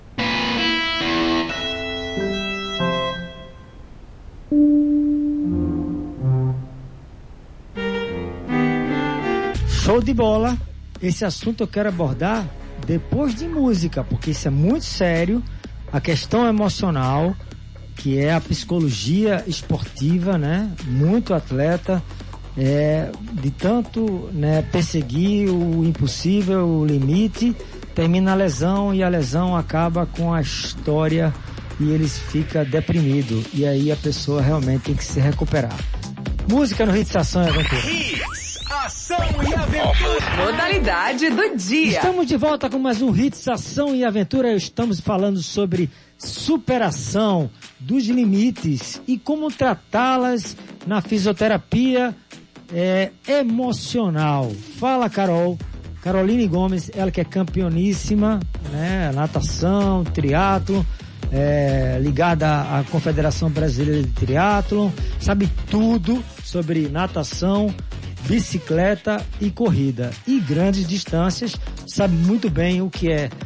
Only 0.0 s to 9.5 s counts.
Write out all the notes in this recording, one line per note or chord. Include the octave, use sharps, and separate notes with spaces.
A#2 B4
E4
E2
F2 E5 F#6 A#6
G3 G6
C3 F3 C5
D4
E2 F3
C3
G3 A#4
F2
D#3 B3 G4
D3 C4 D4
A#3 F4 G4